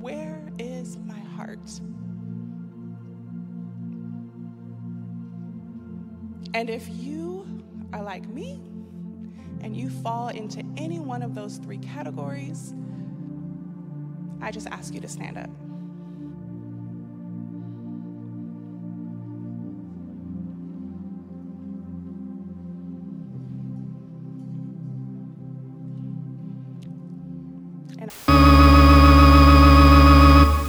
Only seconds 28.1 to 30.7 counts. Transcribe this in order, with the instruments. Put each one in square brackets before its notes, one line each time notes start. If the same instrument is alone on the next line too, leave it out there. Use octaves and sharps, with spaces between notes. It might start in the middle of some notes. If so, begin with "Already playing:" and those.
[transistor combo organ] D2 C#4 D#6